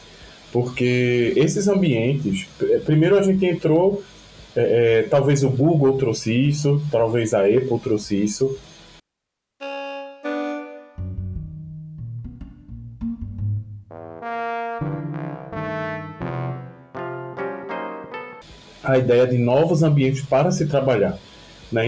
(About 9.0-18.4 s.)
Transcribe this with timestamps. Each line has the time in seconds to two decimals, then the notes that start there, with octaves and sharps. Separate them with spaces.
9.61 C#4
10.24 B3 D4
10.98 F#2
11.17 F#2
11.36 D#3
11.98 A#2
12.24 B3
12.41 D4
12.68 A#1
13.01 A#3
13.21 G2
13.38 G#2
13.90 E2
14.22 A#3
14.81 G2 D3 E3 F3
15.11 C2
15.52 G2 D#3 A3
16.20 E2 C3 F3
16.95 C3 F3 F4
17.37 F3 G3 C#4 F#4 G4
17.69 F#3 A#3 C#4 D#4 C5 D#5
18.12 B3 A4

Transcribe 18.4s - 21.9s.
a ideia de novos ambientes para se trabalhar. Né?